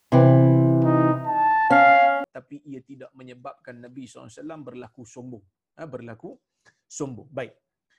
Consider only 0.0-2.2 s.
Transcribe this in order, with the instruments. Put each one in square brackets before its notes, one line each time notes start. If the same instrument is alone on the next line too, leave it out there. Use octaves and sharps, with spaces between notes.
[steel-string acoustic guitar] C3 E3
[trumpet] D#4
A5
[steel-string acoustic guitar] C#4 [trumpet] F5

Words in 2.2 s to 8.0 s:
tapi ia tidak menyebabkan Nabi SAW berlaku sombong ha, berlaku sombong baik